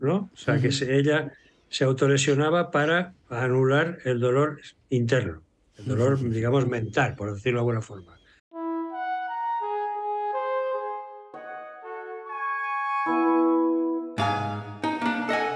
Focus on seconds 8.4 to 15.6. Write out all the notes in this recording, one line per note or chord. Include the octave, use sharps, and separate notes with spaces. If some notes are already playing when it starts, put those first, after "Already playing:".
E4
F#5
A#5
G#4
G#4
C5
G#4
C#5 D#5 F#5
F#4 A4
G#5 C#6
B3 E4
G#2 F5 G#5
D#4
A#3 D4
A4 D#5 F#5 G#5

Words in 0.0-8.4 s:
¿no? O sea, que ella se autolesionaba para anular el dolor interno, el dolor, digamos, mental, por decirlo de alguna forma.